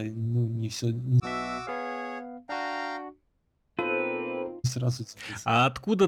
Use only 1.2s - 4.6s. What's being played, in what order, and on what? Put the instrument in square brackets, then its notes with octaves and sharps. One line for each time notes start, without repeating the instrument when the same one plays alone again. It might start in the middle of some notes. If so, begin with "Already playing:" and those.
[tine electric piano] B1 B2 E5 [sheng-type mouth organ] F#4 D6 E6
[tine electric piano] B3 F5 [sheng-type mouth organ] G#4 C#5
[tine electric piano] D4 F#4 [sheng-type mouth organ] F5 G5 A#5
[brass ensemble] B2 A#3 C4 [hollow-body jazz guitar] D#4 F4 [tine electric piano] A4 C5 [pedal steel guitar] B4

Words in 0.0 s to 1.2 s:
ну, не все не